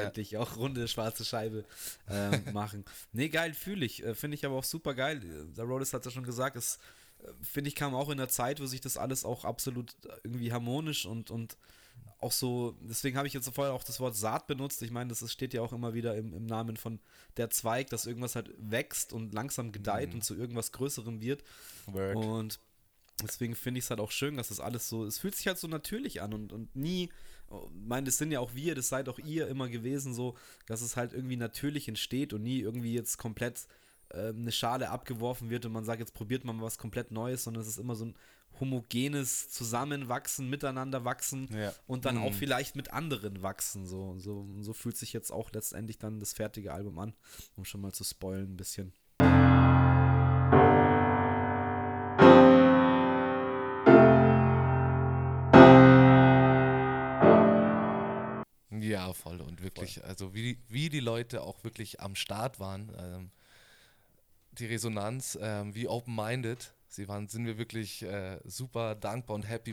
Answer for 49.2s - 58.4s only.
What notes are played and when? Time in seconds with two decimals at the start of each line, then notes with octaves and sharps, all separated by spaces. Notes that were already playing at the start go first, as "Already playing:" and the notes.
Already playing: F1 F2 F3 D4 F4
50.52 G1 G2 D3
52.19 G2 F3 C4
53.86 F1 F2 C3 A3 F4
55.53 C2 C3 F3 C4
57.20 A1 G2 F3 A3 D4